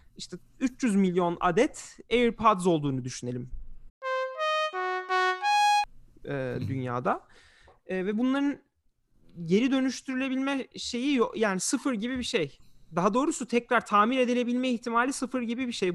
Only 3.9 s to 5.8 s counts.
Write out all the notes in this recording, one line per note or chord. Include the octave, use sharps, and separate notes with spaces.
C5
D#5
F#4
F#4
G#5